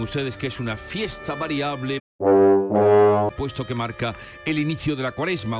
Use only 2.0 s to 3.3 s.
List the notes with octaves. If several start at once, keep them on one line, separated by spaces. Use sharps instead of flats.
G2
G#2